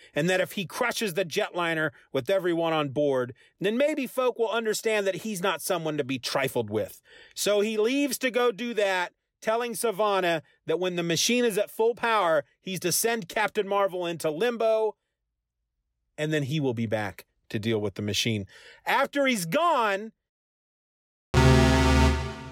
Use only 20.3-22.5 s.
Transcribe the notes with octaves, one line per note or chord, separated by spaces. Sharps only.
D2 C3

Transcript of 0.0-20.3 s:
and that if he crushes the jetliner with everyone on board, then maybe folk will understand that he's not someone to be trifled with. So he leaves to go do that, telling Sivana that when the machine is at full power, he's to send Captain Marvel into limbo and then he will be back to deal with the machine. After he's gone,